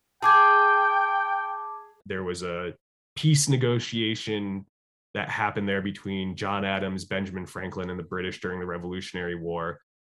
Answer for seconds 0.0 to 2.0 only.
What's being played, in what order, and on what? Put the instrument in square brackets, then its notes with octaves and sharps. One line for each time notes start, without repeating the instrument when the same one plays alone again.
[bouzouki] G#4 [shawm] G5 [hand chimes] A5 D6 G#6